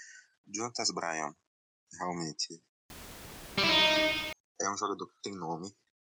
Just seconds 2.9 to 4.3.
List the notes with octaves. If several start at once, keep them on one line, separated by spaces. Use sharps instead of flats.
G3
E4
D#4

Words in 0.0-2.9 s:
Jonatas Bryan, realmente,